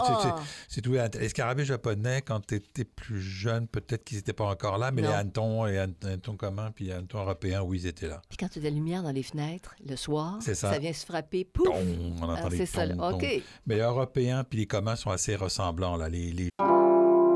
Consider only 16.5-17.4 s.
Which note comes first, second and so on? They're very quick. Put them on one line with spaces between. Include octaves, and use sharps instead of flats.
G3 C#3 F4 E3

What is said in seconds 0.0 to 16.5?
c'est- Ah! c'est- tout. Les scarabées japonais, quand tu étais plus jeune, peut-être qu'ils n'étaient pas encore là, mais Non. les hannetons, les hanne- hannetons communs, puis les hannetons européens, oui, ils étaient là. Puis quand tu as de la lumière dans les fenêtres, le soir, C'est ça. vient se frapper, pouf! Tom, on Ah, entend c'est les ça. Mais les Européens puis les communs sont assez ressemblants. Là. Les, les